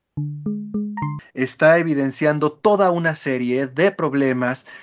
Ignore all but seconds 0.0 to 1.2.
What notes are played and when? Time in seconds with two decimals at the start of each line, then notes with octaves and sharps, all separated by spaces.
0.17 D3
0.46 G#3
0.74 G#3
0.97 A#5
1.02 D3 C6